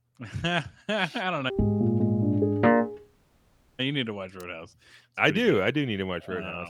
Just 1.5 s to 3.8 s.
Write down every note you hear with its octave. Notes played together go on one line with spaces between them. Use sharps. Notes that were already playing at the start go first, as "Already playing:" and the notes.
Already playing: G4
G#2 G#3
A#2
G#3
D4
G#4
A#2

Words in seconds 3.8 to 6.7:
You need to watch Roadhouse. I do. good. I do need to watch Roadhouse.